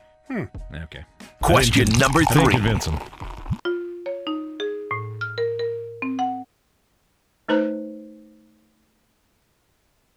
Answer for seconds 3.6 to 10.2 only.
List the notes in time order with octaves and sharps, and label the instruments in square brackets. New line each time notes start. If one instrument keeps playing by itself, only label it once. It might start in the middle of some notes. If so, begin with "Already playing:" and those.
[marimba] F4
C#5
D#4
G#4
A2
F6
A#4
A#4
C4
F#5
[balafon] A3 D#4 B4 C5 A#5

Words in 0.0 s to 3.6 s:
Hmm. Okay. Question I didn't- number I three. convince him.